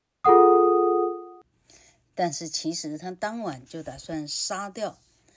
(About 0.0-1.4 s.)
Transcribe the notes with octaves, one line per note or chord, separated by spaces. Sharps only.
F4 G#4 A4 F#5 D#6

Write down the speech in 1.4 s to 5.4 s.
但是其实他当晚就打算杀掉、